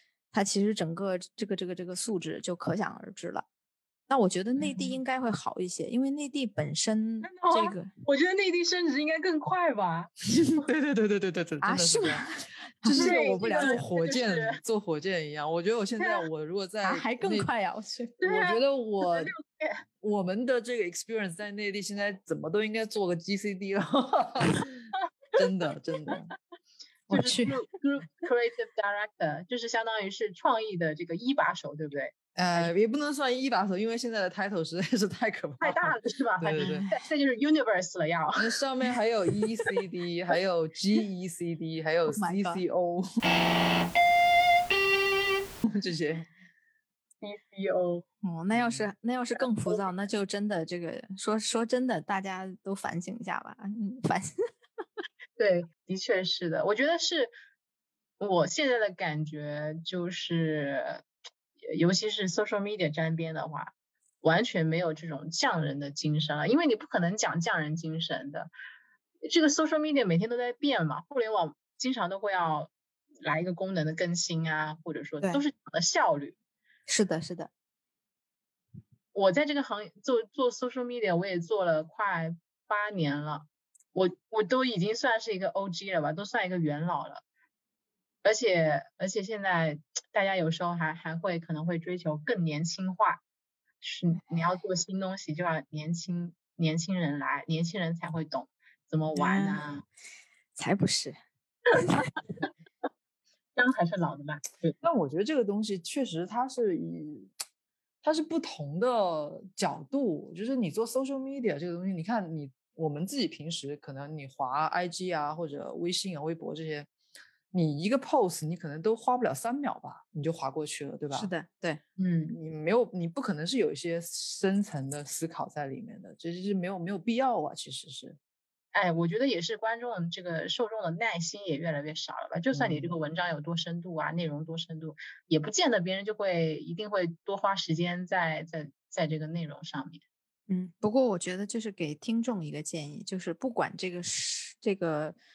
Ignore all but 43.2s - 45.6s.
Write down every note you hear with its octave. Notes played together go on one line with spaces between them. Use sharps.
F2 E4
F5
G4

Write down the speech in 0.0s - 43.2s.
他其实整个这个这个这个素质就可想而知了。那我觉得内地应该会好一些，因为内地本身这个，我觉得内地升值应该更快吧？对对对对对对对，啊是吗？就是我不了解火箭坐火箭一样，我觉得我现在我如果在还更快呀，我去，我觉得我 我们的这个 experience 在内地现在怎么都应该做个 GCD 了，真的真的。就是 group creative director，就是相当于是创意的这个一把手，对不对？呃，也不能算一把手，因为现在的 title 实在是太可怕，太大了，是吧？对对对，这就是 universe 了，要。那上面还有 E C D，还有 G E C D，还有 C C O